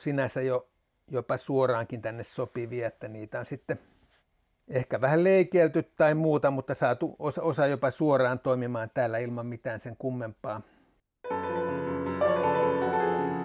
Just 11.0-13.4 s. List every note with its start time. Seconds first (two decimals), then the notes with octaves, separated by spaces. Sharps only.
11.24 B4
11.30 F#2 A4
11.43 B4
11.49 F3
11.56 B4
11.68 C#3
11.87 F#2
12.06 F#2
12.21 D5
12.25 F3 C#5
12.36 B4
12.43 C#3 A4
12.55 B4
12.62 F#2 A4
12.81 F2 F#4
12.93 A4
13.00 F3 G#4
13.19 C#3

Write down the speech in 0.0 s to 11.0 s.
sinänsä jo jopa suoraankin tänne sopivia, että niitä on sitten ehkä vähän leikelty tai muuta, mutta saatu osa, osa jopa suoraan toimimaan täällä ilman mitään sen kummempaa